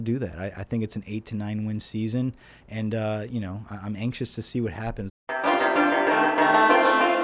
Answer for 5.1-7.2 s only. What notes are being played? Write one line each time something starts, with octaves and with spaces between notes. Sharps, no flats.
C3
G3 D4 F4
C3
G3 D4 F4
C3
D#3 A3
C3
D#3 A3
A3
C4 F4
A3
C4 F4